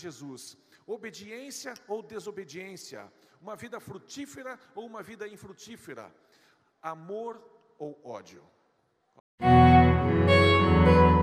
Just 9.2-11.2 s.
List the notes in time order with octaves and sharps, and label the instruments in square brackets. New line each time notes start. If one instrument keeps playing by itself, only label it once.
[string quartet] E2 B2 F#3 F#4
F#2 C#3 E3
C#5
E2 D3 F#3
B4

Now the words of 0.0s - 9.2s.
Jesus. Obediência ou desobediência. Uma vida frutífera ou uma vida infrutífera. Amor ou ódio. O